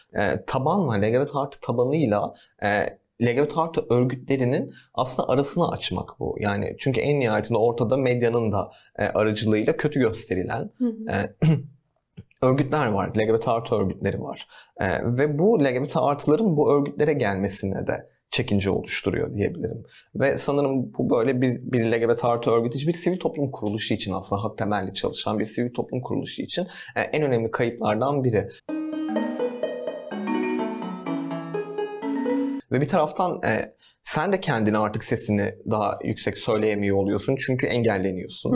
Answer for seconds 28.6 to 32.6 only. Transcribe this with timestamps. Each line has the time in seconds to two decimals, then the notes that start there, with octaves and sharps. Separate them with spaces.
28.69 D#4
28.92 D#4
29.09 A3
29.16 B3 D#5
29.39 B4
29.63 D#5
29.87 D#5
30.11 G#3 F#4
30.27 B3 D#4
30.34 F#4
30.43 B3 D#4
30.59 A3
30.82 F#3
31.06 E3 C#4 E4
31.31 E3
31.54 G#4
31.78 G#4
32.02 A3 C#4
32.16 B3
32.25 C#4 B4